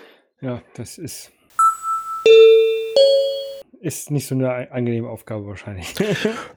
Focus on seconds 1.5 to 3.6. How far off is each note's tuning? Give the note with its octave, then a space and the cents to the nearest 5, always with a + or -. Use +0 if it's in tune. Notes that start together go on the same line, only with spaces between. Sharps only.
E6 +5
A4 +30
C#5 -15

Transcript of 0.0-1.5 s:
Ja, das ist